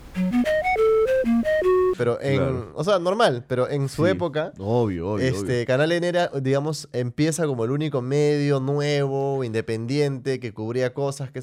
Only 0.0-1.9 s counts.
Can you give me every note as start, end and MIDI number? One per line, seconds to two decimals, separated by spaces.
0.16 0.30 54
0.32 0.41 59
0.45 0.62 75
0.63 0.77 78
0.77 1.05 69
1.07 1.21 72
1.25 1.40 58
1.44 1.63 75
1.63 1.90 66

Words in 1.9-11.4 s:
Pero en, Claro. o sea, normal, pero en su Sí. época, Obvio, obvio. este, obvio. Canal N era, digamos, empieza como el único medio nuevo, independiente, que cubría cosas, qué